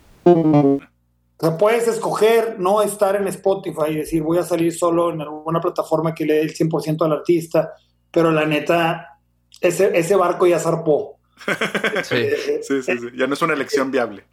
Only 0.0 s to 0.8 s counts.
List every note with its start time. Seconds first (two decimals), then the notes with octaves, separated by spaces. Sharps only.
0.26 F3
0.35 E3
0.44 D#3
0.53 D3
0.62 C#3